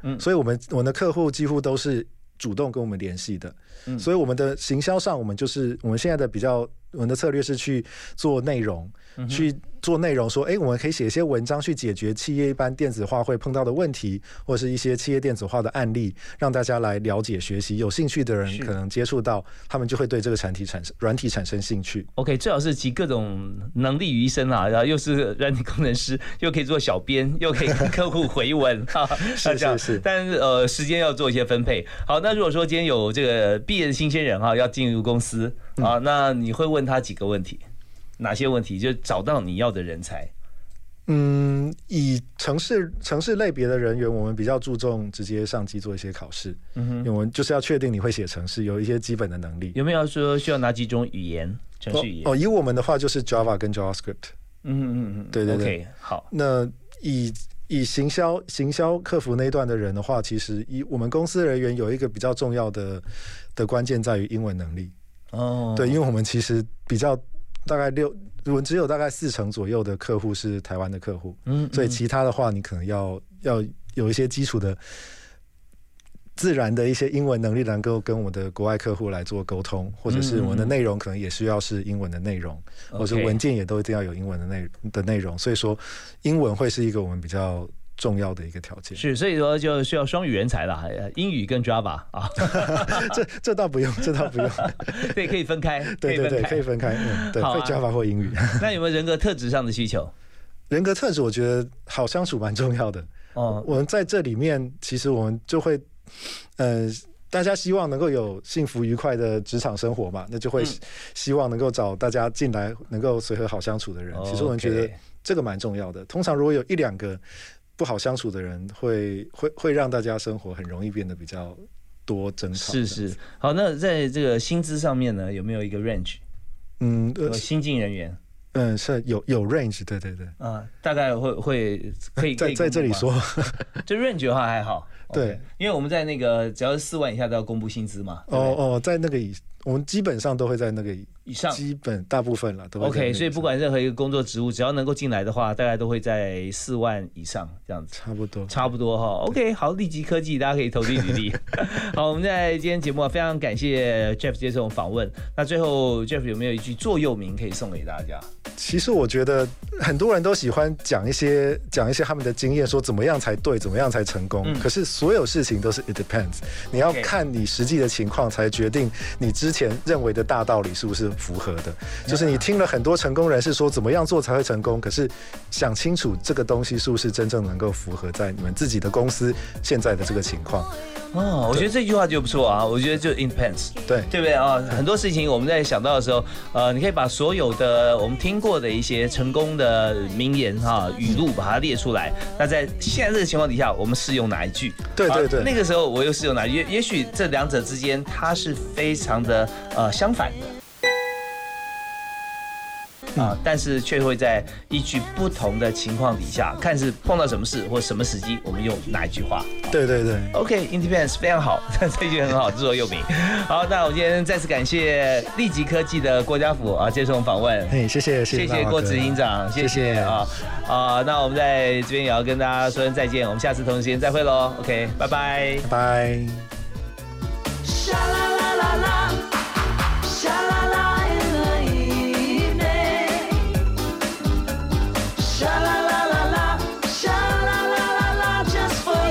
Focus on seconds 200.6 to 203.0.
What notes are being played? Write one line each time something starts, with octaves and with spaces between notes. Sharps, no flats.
B4 G5 G#5 B6